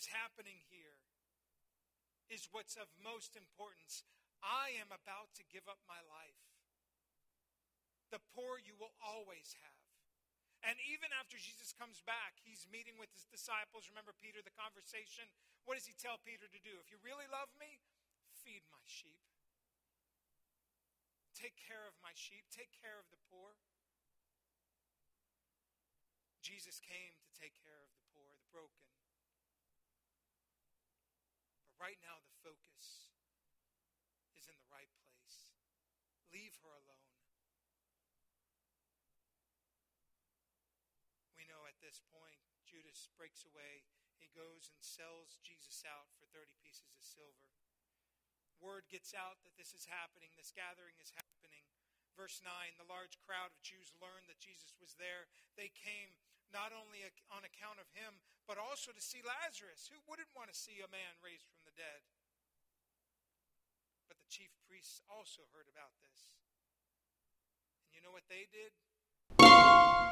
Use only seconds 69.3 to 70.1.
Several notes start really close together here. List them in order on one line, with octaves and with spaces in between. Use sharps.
C#6 F5 C6